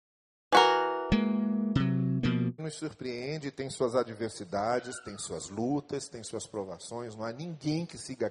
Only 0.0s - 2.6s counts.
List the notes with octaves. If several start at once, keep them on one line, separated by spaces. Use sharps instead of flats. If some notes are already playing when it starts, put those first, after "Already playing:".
E3 F#4 A#4
G#3 A#3
C3 F#3
B2 F3 A#3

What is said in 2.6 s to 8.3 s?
nos surpreende, tem suas adversidades, tem suas lutas, tem suas provações. Não há ninguém que siga